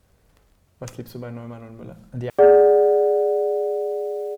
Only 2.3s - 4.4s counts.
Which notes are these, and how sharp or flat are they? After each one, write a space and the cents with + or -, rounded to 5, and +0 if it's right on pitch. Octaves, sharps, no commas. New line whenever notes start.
G#4 +0 D5 +0 F#5 +0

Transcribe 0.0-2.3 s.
Was liebst du bei Neumann und Müller? Die